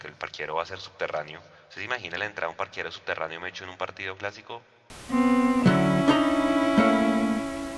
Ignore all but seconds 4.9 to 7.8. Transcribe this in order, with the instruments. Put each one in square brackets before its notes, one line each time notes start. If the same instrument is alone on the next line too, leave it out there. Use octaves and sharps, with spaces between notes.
[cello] B3 C4
[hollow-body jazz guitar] D3 F#3 [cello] C#4 E4
[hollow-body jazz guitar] D4 D#4 A#5
A3 A#3 C#5